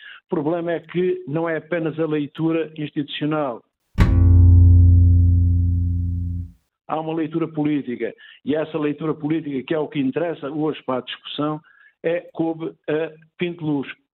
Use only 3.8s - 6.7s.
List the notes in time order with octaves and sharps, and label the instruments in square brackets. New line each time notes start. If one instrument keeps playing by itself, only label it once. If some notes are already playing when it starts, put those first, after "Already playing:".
[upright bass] A1 F2